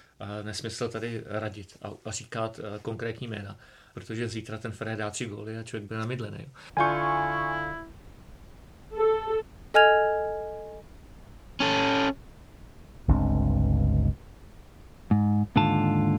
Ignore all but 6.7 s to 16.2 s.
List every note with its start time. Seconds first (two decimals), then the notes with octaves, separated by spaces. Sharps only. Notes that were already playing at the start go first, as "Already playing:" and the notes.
6.77 D3 E4 F4 G#5 C#6 G6
8.95 A4
9.74 A4 D#5 G#5 F6 G#6 F7
11.60 C#4 A4
13.08 G1 C#2 C4 D4
15.11 G#2
15.56 D#2 G#2 D3 F4 A5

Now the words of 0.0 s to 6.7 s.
eh, nesmysl tady radit a říkat eh, konkrétní jména, protože zítra ten Fred dá tři góly a člověk bude namydlený.